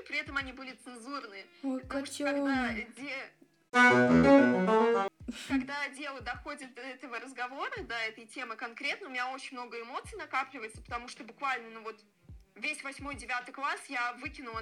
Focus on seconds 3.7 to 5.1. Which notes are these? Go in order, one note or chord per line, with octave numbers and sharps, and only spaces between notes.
B3
B2
E2
C#4
B2
F#3
A3
A#3
G3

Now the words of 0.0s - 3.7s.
и при этом они были цензурные. Ой, Потому что когда, де-